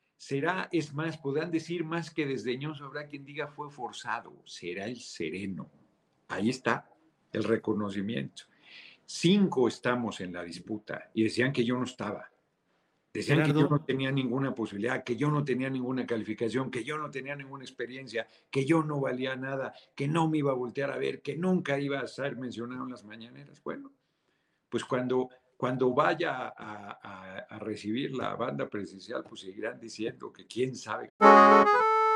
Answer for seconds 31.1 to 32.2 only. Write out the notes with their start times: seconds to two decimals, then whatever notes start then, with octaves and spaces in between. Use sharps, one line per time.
31.21 G#3 C#4 F#4 A4
31.36 G#4
31.50 A4
31.65 G#4
31.74 B4
31.79 A4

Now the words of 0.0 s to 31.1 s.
será, es más, podrán decir más que desdeñoso, habrá quien diga fue forzado, será el sereno. Ahí está el reconocimiento. Cinco estamos en la disputa y decían que yo no estaba. Decían que yo no tenía ninguna posibilidad, que yo no tenía ninguna calificación, que yo no tenía ninguna experiencia, que yo no valía nada, que no me iba a voltear a ver, que nunca iba a ser mencionado en las mañaneras. Bueno, pues cuando cuando vaya a, recibir la banda presidencial, pues seguirán diciendo que quién sabe